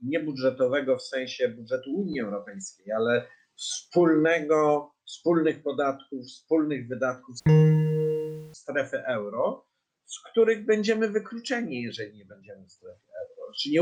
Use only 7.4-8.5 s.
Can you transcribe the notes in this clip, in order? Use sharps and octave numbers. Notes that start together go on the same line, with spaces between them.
D#3 A#4